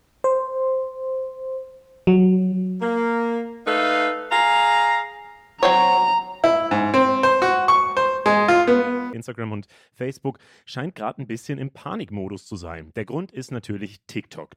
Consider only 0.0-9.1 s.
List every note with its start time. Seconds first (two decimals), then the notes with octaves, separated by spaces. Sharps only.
0.24 C5
2.07 F#3
2.81 A#3
3.66 A3 D#4 A4 B4 F5
4.31 G#4 F5 A#5
5.63 F#3 C4 C#5 A#5
6.44 E4
6.71 G#2
6.94 C4
7.23 C5
7.42 F#4
7.68 C#6
7.97 C5
8.26 G#3
8.48 F4
8.67 B3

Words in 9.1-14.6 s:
Instagram und Facebook, scheint gerade ein bisschen im Panikmodus zu sein. Der Grund ist natürlich TikTok.